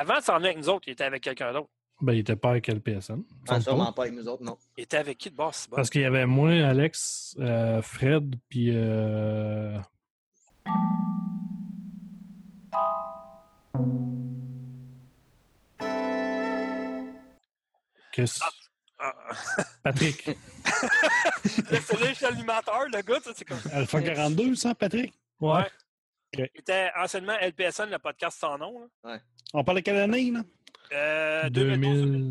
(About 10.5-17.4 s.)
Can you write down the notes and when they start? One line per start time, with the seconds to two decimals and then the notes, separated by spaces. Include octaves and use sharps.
10.66 F3 G3 G#3 A#3 A5 D6
12.73 E5 G5 G#5 B5 C6 D#6
13.74 C3 B3
15.80 G2 C4 A4 B4 E5 A5